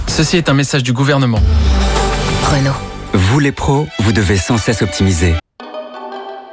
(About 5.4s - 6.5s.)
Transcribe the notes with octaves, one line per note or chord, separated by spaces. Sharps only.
B3 D#4
D#5
F#4 G4 A5
G4 E5 G5
E5